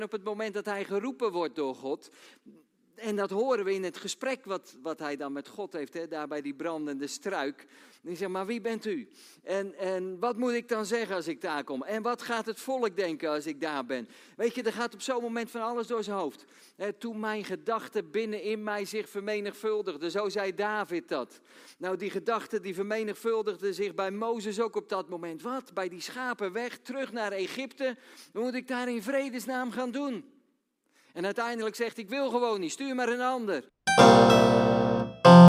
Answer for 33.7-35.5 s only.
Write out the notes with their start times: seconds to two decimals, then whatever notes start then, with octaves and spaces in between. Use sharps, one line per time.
33.87 G5
33.98 C2 A#2 G3 F5
34.30 E5
35.25 C3 F3